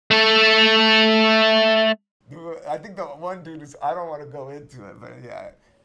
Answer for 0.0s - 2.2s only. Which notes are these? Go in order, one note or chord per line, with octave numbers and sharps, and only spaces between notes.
A3 A4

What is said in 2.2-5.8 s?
I think the one dude is I don't want to go into it, but yeah.